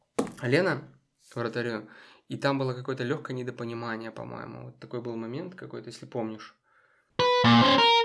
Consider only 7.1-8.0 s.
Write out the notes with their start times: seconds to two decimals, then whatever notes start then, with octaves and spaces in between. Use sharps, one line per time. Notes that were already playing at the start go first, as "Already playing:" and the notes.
7.20 B4
7.44 A#2
7.62 C#4 C5
7.78 A#4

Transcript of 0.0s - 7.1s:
Лена вратарю, и там было какое-то легкое недопонимание, по-моему. Вот такой был момент какой-то, если помнишь,